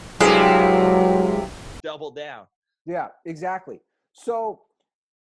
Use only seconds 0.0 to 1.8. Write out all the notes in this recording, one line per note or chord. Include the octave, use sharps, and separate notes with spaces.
G2 C3 F#3 G#3 E4 F5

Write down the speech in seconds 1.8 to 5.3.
double down. Yeah, exactly. So